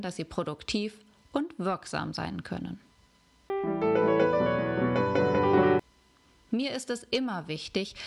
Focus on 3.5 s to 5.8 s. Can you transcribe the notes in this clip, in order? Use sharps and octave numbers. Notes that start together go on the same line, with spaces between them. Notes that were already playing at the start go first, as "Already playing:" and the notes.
Already playing: G4
E3 G3
A2 A4
B4
E3 G3
C#5
E2 B4
D5
B2 F#3
C#5
E2
B2 F#3
G2 B4
D3 F#3 B4
G2 B4
G4
D3 F#3 F#4
G4